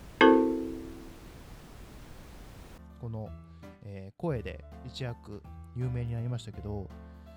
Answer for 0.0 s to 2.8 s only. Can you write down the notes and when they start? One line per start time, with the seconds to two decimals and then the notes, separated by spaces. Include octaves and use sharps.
0.21 C4 E4 F#4 A4 A#4 C5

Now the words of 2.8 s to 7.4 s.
この、えー、声で一躍有名になりましたけど